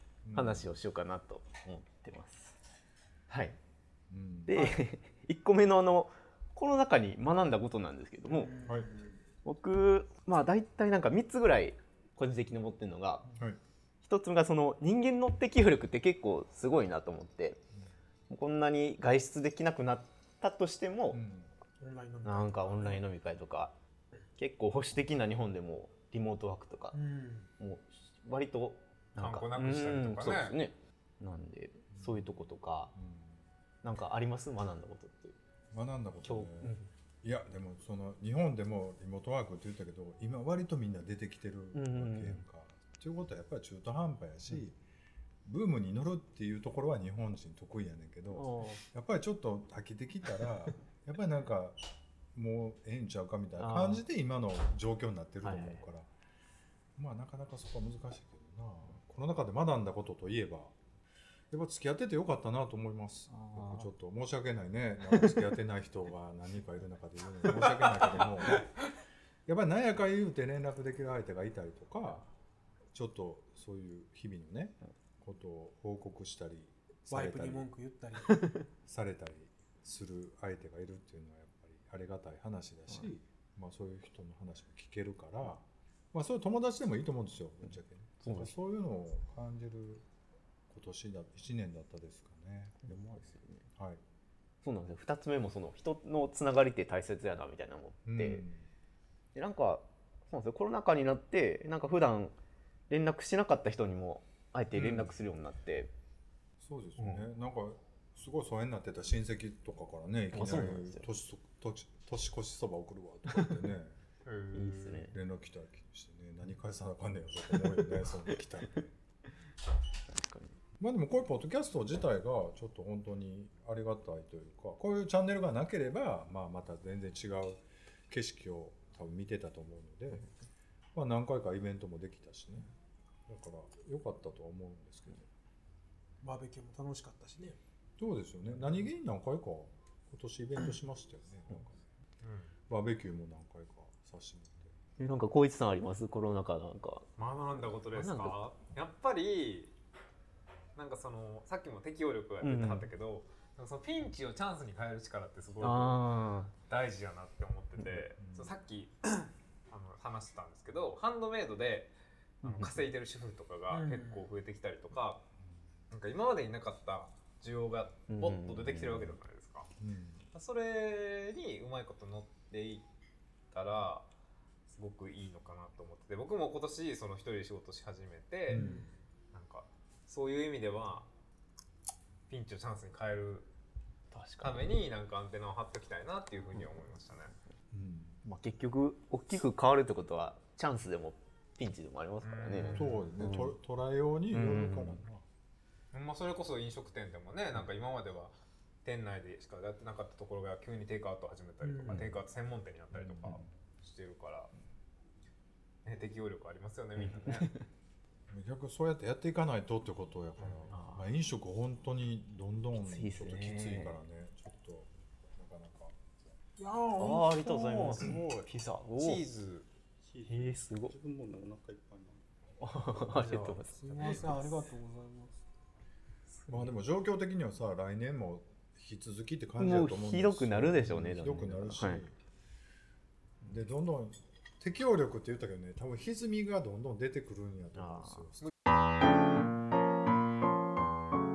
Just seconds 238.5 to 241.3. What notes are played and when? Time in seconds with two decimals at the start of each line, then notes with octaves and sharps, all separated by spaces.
238.66 E2 B5
239.01 C#3 F3 A3 D4 G5
239.36 A#2
239.72 F3 A#3 C#4 A#5
240.06 A#2 B5
240.41 F3 A#3 C#4 C6
240.77 E2 C6
241.12 C#3 F#3 A3 C#6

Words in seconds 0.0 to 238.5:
話をしようかなと思ってます。はい、うん。で、1個目のあの コロナ禍に学んだことなんですけども、はい。僕まあ大体なんか3つぐらい 個人的に思ってるのがはい一つがその人間の適応力って結構すごいなと思って、こんなに外出できなくなったとしても、うん。オンライン飲みなんかオンライン飲み会とか結構保守的な日本でもリモートワークとかう、ん。もう割となんかなくしたりとかね。うんそうですね。なんでそういうとことかなんかあります？学んだことって。うん学んだこと今ね日、いやでもその日本でもリモートワークって言ったけど今割とみんな出てきてるわけやんか。ということはやっぱり中途半端やし、ブームに乗るっていうところは日本人得意やねんけど、うんやっぱりちょっと飽きてきたらやっぱりなんかもうええんちゃうかみたいな感じで今の状況になってると思うから、まあなかなかそこは難しいけどな。この中で学んだことといえばやっぱ付き合っててよかったなと思います。ちょっと申し訳ないね。なんか付き合ってない人が何人かいる中で言うのに申し訳ないけども。やっぱり何やか言うて連絡できる相手がいたりとかちょっとそういう日々のねことを報告したりされたりワイプに文句言ったり。されたりする相手がいるっていうのはやっぱりありがたい話だし、まあ、そういう人の話も聞けるから、まあ、そういう友達でもいいと思うんですよぶっちゃけね、そうそういうのを感じる 今年だ1年だったですかね。でもですよね。はい。そうなんですよ。2つ目もその人のつながりって大切やなみたいな思って、うん。でなんかそうなんですよ。コロナ禍になってなんか普段連絡しなかった人にもあえて連絡するようになって、そうですよね、なんかすごい疎遠になってた親戚とかからねいきなり年そ年年越しそば送るわとか言ってね。いいですね。連絡来たりしてね何返さなあかんねんよとか思うよね そんな来たら。ね。確かに。まあでもこういうポッドキャスト自体がちょっと本当にありがたいというかこういうチャンネルがなければ、まあ、また全然違う景色を多分見てたと思うので、まあ、何回かイベントもできたしねだから良かったとは思うんですけど。バーベキューも楽しかったしね。そうですよね。何気に何回か今年イベントしましたよね。なんかね。バーベキューも何回かさせてもえなんか光一さんあります？コロナ禍なんか。学んだことですか？やっぱりなんかそのさっきも適応力が出てはったけど、なんかそのピンチをチャンスに変える力ってすごいあ大事やなって思ってて、うん。さっき あの話してたんですけどハンドメイドで稼いでる主婦とかがうん。結構増えてきたりとか、なんか今までになかった需要がボッと出てきてるわけじゃないですか。うん。それにうまいこと乗っていったらすごくいいのかなと思ってて僕も今年その一人で仕事し始めて、うん。なんかそういう意味ではピンチをチャンスに変えるた確かめになんかアンテナを張っておきたいなっていうふうには思いましたね。うん。まあ、結局大きく変わるってことはチャンスでもピンチでもありますからね、うん。そうですね、と捉えようによるからな、まあ、それこそ飲食店でもねなんか今までは店内でしかやってなかったところが急にテイクアウト始めたりとか、うん。テイクアウト専門店になったりとかしてるから、ね、適応力ありますよねみんなね。逆にそうやってやっていかないとってことやから、まあ、飲食本当にどんどんちょっときついからね。ちょっとなかなか。いやああありがとうございます。すごいピザおチーーズえー、すご。い自分もねお腹いっぱいなありがとうございます。すみませんありがとうございます。まあでも状況的にはさ来年も引き続きって感じだと思うんですよ。もうひどくなるでしょうねひどくなるし、はい。でどんどん適応力って言ったけどね多分歪みがどんどん出てくるんやと思うんですよ。